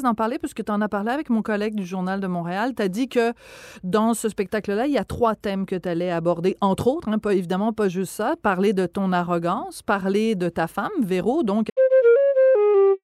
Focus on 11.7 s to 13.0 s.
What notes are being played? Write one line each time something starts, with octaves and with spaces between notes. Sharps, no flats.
C5
C5
A#4
C#5
C5
G#4
G4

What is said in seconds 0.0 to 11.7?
d'en parler puisque tu en as parlé avec mon collègue du Journal de Montréal. Tu as dit que dans ce spectacle-là, il y a trois thèmes que tu allais aborder, entre autres, hein, pas évidemment pas juste ça, parler de ton arrogance, parler de ta femme, Véro, donc